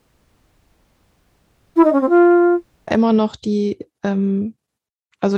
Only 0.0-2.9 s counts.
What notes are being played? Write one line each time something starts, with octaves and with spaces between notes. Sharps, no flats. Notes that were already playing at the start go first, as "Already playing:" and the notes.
E4
D#4
C#4
C4
F4